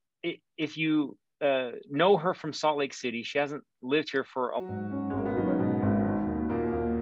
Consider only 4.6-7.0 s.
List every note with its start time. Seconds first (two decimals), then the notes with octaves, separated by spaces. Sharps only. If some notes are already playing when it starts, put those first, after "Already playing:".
Already playing: F#3 F#4
4.69 G#2
4.91 C#4
5.10 G#3
5.13 G#1 A#3
5.25 B2 B3
5.36 D#3 F#3 D#4
5.47 C#3 C#4
5.59 G#2 B2 B3
5.82 G#1
6.05 D#3
6.27 D#2
6.49 D#2 A#2 A#3
6.73 D#2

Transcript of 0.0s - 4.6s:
if you uh, know her from Salt Lake City, she hasn't lived here for a